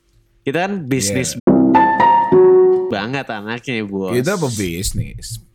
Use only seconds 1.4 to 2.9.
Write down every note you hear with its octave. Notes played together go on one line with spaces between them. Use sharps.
C2
A5
A#5
F#3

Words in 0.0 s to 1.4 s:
kita kan bisnis Iya.